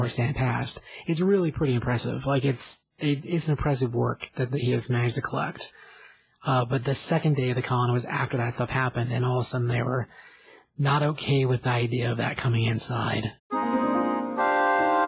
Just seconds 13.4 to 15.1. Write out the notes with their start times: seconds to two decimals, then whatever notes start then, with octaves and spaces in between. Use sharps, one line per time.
13.51 G#3 C4 D#4 G#4
13.63 A#3
13.73 C4
13.84 D4
13.94 F4
14.36 D4 G4 C5 F5
14.79 D#4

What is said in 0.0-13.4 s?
Before Stan passed, it's really pretty impressive. Like it's it, it's an impressive work that he has managed to collect. Uh, but the second day of the con was after that stuff happened, and all of a sudden they were not okay with the idea of that coming inside,